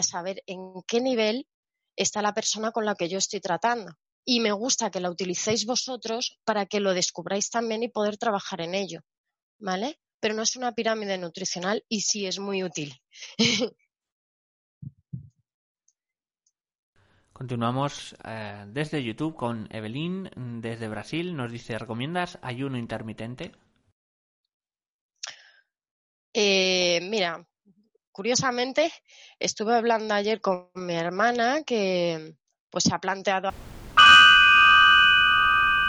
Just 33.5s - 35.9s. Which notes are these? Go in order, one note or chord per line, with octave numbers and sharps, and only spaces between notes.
D6 D#6 F#6 G6 D#7 F#7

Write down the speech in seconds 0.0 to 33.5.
saber en qué nivel está la persona con la que yo estoy tratando. Y me gusta que la utilicéis vosotros para que lo descubráis también y poder trabajar en ello, ¿vale? Pero no es una pirámide nutricional y sí es muy útil. Continuamos eh, desde YouTube con Evelyn desde Brasil. Nos dice, ¿recomiendas ayuno intermitente? Eh, mira, curiosamente estuve hablando ayer con mi hermana que pues se ha planteado